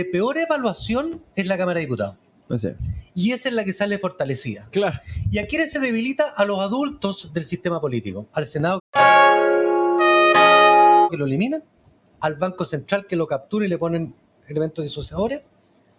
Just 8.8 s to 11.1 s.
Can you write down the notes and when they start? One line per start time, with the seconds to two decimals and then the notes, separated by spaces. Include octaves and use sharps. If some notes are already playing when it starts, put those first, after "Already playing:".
8.95 F3 G#3 C#4 C#5
10.00 D#5
10.33 F3 C#4 G#4 D#5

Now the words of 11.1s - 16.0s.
que lo eliminan, al Banco Central que lo captura y le ponen elementos disociadores,